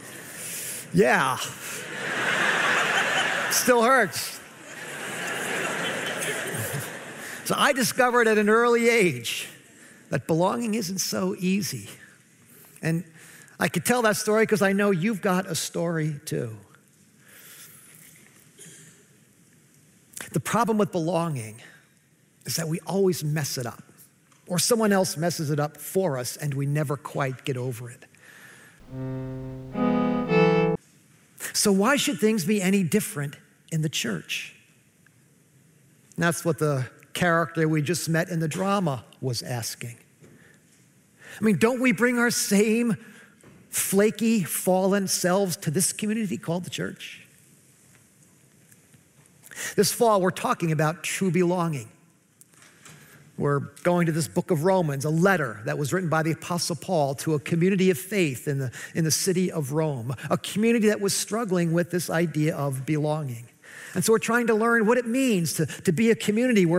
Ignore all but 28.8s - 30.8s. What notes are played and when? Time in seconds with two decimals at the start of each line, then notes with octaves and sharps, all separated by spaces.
28.90 C3
29.73 F3 G#3 B3
30.27 E3 F#3 A4